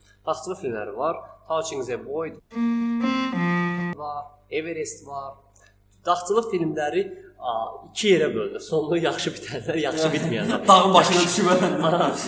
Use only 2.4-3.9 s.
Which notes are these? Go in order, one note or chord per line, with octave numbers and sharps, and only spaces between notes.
A#3
C4
F3